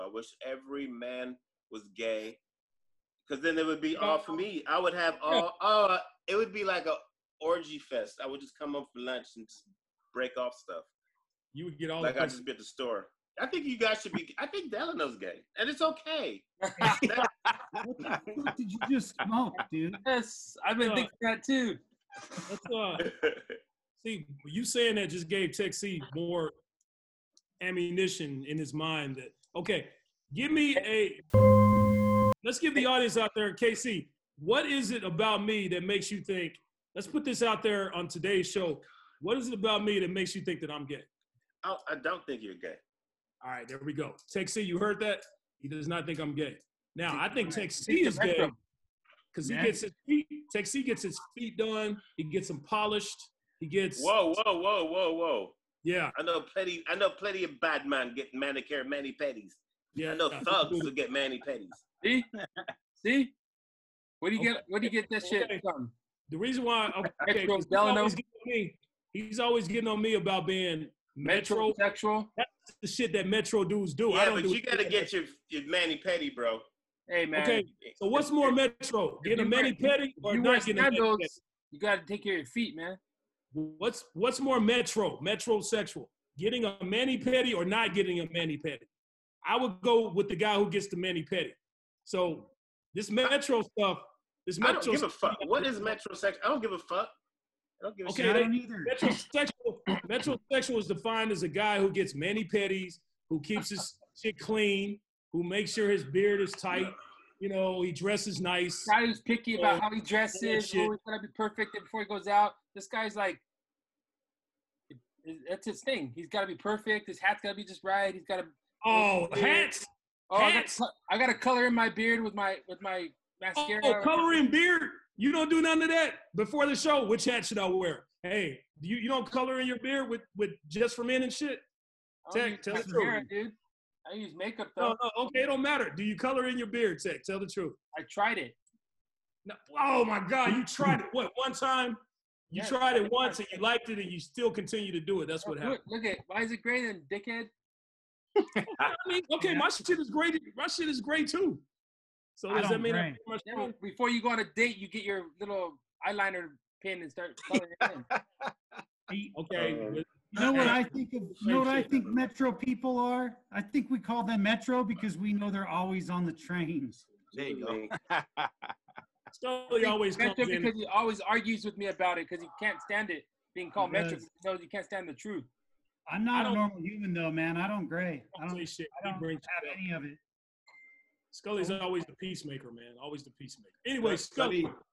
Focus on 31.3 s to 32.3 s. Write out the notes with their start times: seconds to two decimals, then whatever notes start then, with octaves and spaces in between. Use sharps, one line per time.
31.34 G#2 C5
31.77 G#2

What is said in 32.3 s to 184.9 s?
Let's give the audience out there, KC. What is it about me that makes you think? Let's put this out there on today's show. What is it about me that makes you think that I'm gay? I, I don't think you're gay. All right, there we go. Tech C, you heard that? He does not think I'm gay. Now I think Tech C is gay because he Yeah. gets his feet. Tech C gets his feet done. He gets them polished. He gets Whoa, whoa, whoa, whoa, whoa! yeah I know plenty. I know plenty of bad men get manicure, mani pedis. yeah. I know thugs who get mani pedis. See, see, where do you get? Where do you get this shit Okay. from? The reason why okay, Metro 'cause he's always getting on me. He's always getting on me about being Metro. Metrosexual. That's the shit that Metro dudes do. I Yeah, don't but do you gotta get your your mani pedi, bro. Hey man, Okay, so what's more Metro? Getting a you mani wear- pedi or you not getting a mani sandals, pedi? you got to take care of your feet, man. What's what's more Metro? Metrosexual. Getting a mani pedi or not getting a mani pedi? I would go with the guy who gets the mani pedi. So this Metro stuff, this Metro. I don't Metro give a fuck. What is metrosexual? I don't give a fuck. I don't give a Okay, I don't either. Metrosexual, metrosexual is defined as a guy who gets mani pedis, who keeps his shit clean, who makes sure his beard is tight. You know, he dresses nice. Guy who's picky about how he dresses, bullshit. always gotta be perfect before he goes out. This guy's like, it- it- that's his thing. He's got to be perfect. His hat's got to be just right. He's got to. Oh, hats! Oh, I got, Hats. I got to color in my beard with my with my mascara. Oh, coloring beard. You don't do none of that before the show. Which hat should I wear? Hey, you, you don't color in your beard with, with just for men and shit? Tech, tell the truth. dude. I use makeup though. No, no, okay, it don't matter. Do you color in your beard, Tech? Tell the truth. I tried it. No, oh my God, you tried it. What, one time? You Yeah, tried it once and you liked it and you still continue to do it. That's what look, happened. look at why is it gray then, dickhead? I mean, okay, my shit is great. My shit is great too. So does that don't mean I'm pretty much Yeah, before you go on a date, you get your little eyeliner pin and start coloring it in. You Okay. Uh, but- know what I think of? You know what I think Metro people are? I think we call them Metro because we know they're always on the trains. There you go. Scully always comes Metro in. because he always argues with me about it because he can't stand it being called Metro does. because he can't stand the truth. I'm not a normal human though, man. I don't gray. I Don't don't. shit. I don't have any of it. Scully's oh. always the peacemaker, man. Always the peacemaker. Anyway, Scully, Scully.